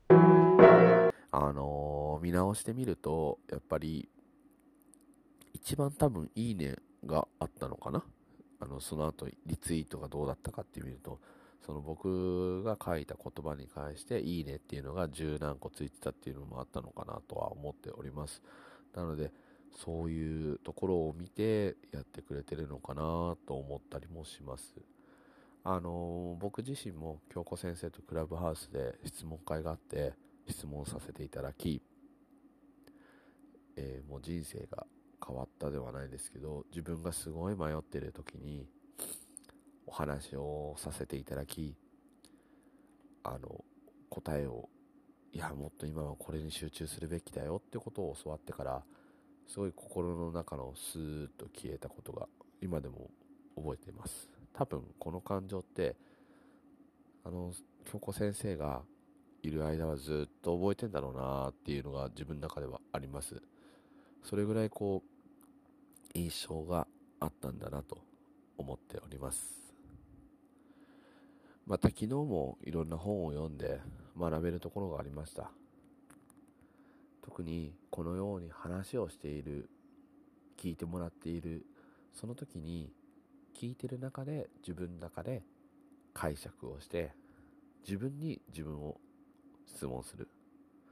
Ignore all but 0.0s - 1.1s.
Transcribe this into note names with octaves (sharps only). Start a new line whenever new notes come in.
E3 F#3
A#1 F#4 A#4 E5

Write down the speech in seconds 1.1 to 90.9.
あのー、見直してみるとやっぱり一番多分いいねがあったのかな。あのその後リツイートがどうだったかって見るとその僕が書いた言葉に関していいねっていうのが十何個ついてたっていうのもあったのかなとは思っております。なのでそういうところを見てやってくれてるのかなと思ったりもします。あの僕自身も京子先生とクラブハウスで質問会があって質問させていただき、えー、もう人生が変わったではないですけど自分がすごい迷ってる時にお話をさせていただきあの答えをいやもっと今はこれに集中するべきだよってことを教わってからすごい心の中のスーッと消えたことが今でも覚えています。多分この感情ってあの京子先生がいる間はずっと覚えてんだろうなっていうのが自分の中ではあります。それぐらいこう印象があったんだなと思っております。また昨日もいろんな本を読んで学べるところがありました。特にこのように話をしている聞いてもらっているその時に聞いてる中で自分の中で解釈をして自分に自分を質問する。